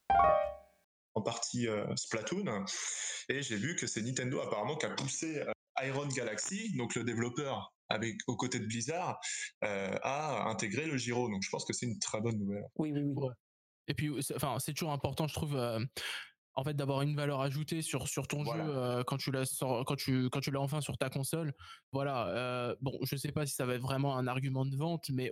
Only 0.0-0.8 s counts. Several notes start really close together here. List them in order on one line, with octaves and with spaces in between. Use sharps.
G5 F5 C#6 D#5 D5